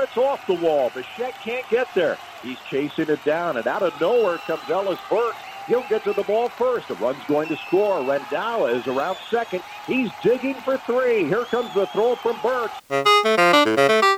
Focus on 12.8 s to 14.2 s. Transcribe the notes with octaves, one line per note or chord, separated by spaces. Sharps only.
C#3
G#4
A3
F3
D4
A2
C#3
A3
G4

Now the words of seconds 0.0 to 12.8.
It's off the wall. Bichette can't get there. He's chasing it down, and out of nowhere comes Ellis Burks. He'll get to the ball first. The run's going to score. Randhawa is around second. He's digging for three. Here comes the throw from Burks.